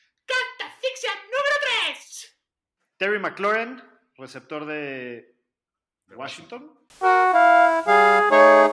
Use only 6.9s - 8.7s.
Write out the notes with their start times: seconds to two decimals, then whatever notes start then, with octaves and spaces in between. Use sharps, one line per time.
7.03 F#4 A#4
7.33 E4 F5
7.88 G3 G#4 F5
8.31 A3 D#4 G#4 C#5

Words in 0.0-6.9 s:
¡Catafixia número tres! Terry McLaurin, receptor de Washington.